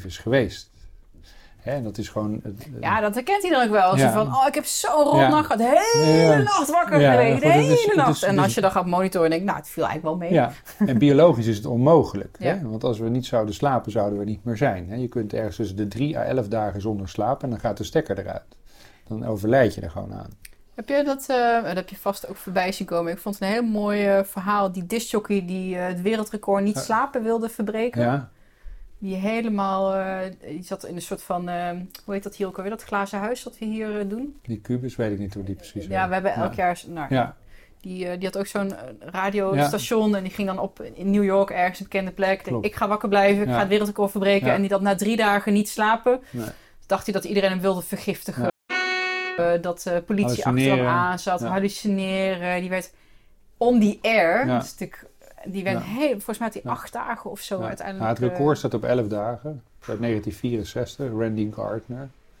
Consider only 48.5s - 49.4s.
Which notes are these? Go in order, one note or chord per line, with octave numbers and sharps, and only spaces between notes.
F#4